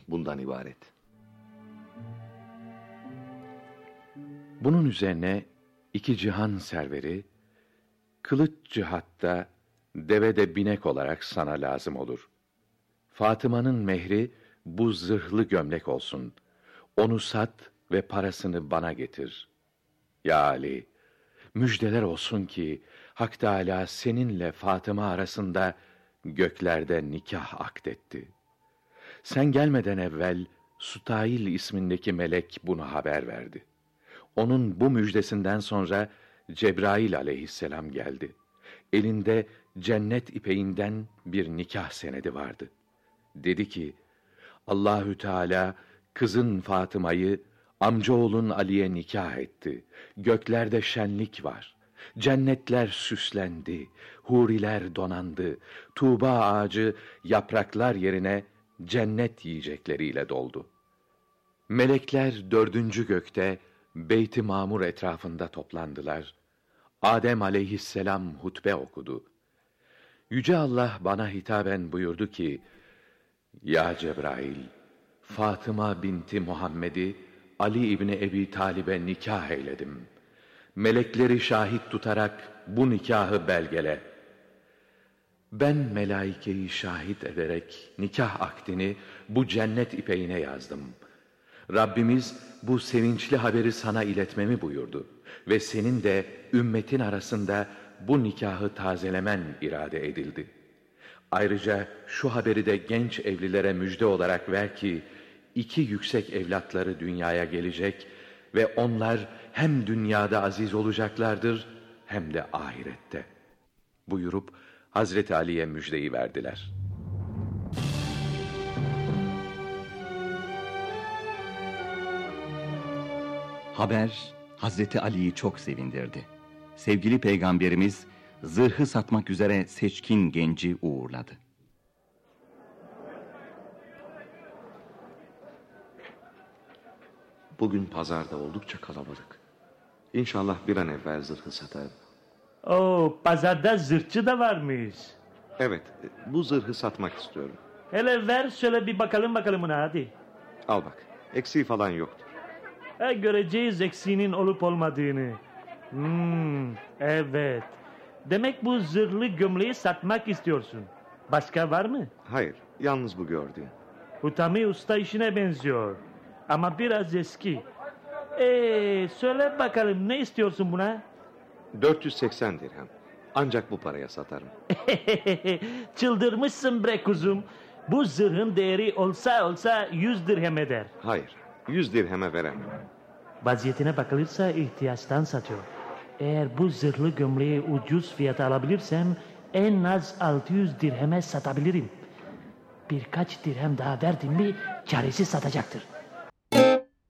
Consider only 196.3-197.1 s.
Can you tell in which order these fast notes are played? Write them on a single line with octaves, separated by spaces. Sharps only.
A4 C#4 C4 D#4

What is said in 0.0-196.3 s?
bundan ibaret. Bunun üzerine iki cihan serveri, kılıç cihatta devede binek olarak sana lazım olur. Fatıma'nın mehri bu zırhlı gömlek olsun. Onu sat ve parasını bana getir. Ya Ali, müjdeler olsun ki Hak Teâlâ seninle Fatıma arasında göklerde nikah akdetti. Sen gelmeden evvel Sutail ismindeki melek bunu haber verdi. Onun bu müjdesinden sonra Cebrail aleyhisselam geldi. Elinde cennet ipeğinden bir nikah senedi vardı. Dedi ki, Allahü Teala kızın Fatıma'yı amcaoğlun Ali'ye nikah etti. Göklerde şenlik var. Cennetler süslendi, huriler donandı, tuğba ağacı yapraklar yerine cennet yiyecekleriyle doldu. Melekler dördüncü gökte, Beyt-i Mamur etrafında toplandılar. Adem aleyhisselam hutbe okudu. Yüce Allah bana hitaben buyurdu ki, Ya Cebrail, Fatıma binti Muhammed'i Ali İbni Ebi Talib'e nikah eyledim. Melekleri şahit tutarak bu nikahı belgele. Ben melaikeyi şahit ederek nikah akdini bu cennet ipeğine yazdım. Rabbimiz bu sevinçli haberi sana iletmemi buyurdu ve senin de ümmetin arasında bu nikahı tazelemen irade edildi. Ayrıca şu haberi de genç evlilere müjde olarak ver ki, iki yüksek evlatları dünyaya gelecek ve onlar hem dünyada aziz olacaklardır hem de ahirette. Buyurup Hazreti Ali'ye müjdeyi verdiler. Haber Hazreti Ali'yi çok sevindirdi. Sevgili peygamberimiz zırhı satmak üzere seçkin genci uğurladı. Bugün pazarda oldukça kalabalık. İnşallah bir an evvel zırhı satarım. Oo, pazarda zırhçı da varmış. Evet, bu zırhı satmak istiyorum. Hele ver şöyle bir bakalım bakalım buna hadi. Al bak, eksiği falan yoktur. E, göreceğiz eksiğinin olup olmadığını. Hmm, evet. Demek bu zırhlı gömleği satmak istiyorsun. Başka var mı? Hayır, yalnız bu gördüğün. Hutami usta işine benziyor. Ama biraz eski. Ee, söyle bakalım ne istiyorsun buna? 480 dirhem. Ancak bu paraya satarım. Çıldırmışsın bre kuzum. Bu zırhın değeri olsa olsa 100 dirhem eder. Hayır, 100 dirheme veremem. Vaziyetine bakılırsa ihtiyaçtan satıyor. Eğer bu zırhlı gömleği ucuz fiyata alabilirsem en az 600 dirheme satabilirim. Birkaç dirhem daha verdim mi karesi satacaktır.